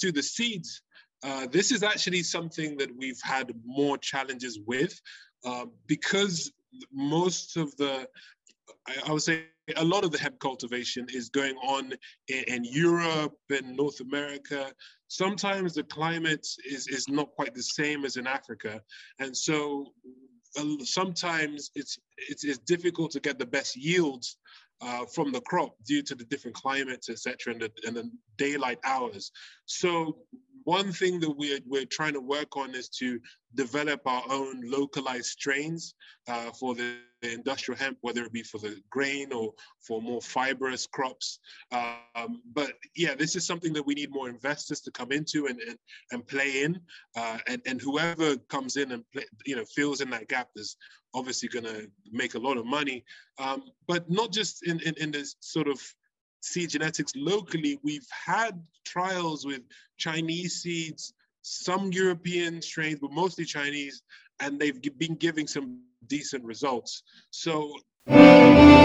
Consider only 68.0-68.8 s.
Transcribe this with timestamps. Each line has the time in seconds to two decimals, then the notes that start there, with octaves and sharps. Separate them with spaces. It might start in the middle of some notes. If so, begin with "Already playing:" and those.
68.12 C3 F3 B3 D4
68.53 E2 C3 D4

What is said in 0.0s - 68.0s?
to the seeds, uh, this is actually something that we've had more challenges with uh, because most of the, I, I, would say, a lot of the hemp cultivation is going on in, in, Europe and North America. Sometimes the climate is, is not quite the same as in Africa. And so uh, sometimes it's, it's, it's difficult to get the best yields uh, from the crop due to the different climates, etc., and the, and the daylight hours. So one thing that we're, we're trying to work on is to develop our own localized strains uh, for the industrial hemp, whether it be for the grain or for more fibrous crops. Um, but yeah, this is something that we need more investors to come into and, and, and play in. Uh, and, and whoever comes in and play, you know fills in that gap is obviously going to make a lot of money. Um, but not just in, in, in this sort of seed genetics locally, we've had trials with Chinese seeds, some European strains, but mostly Chinese, and they've been giving some decent results. So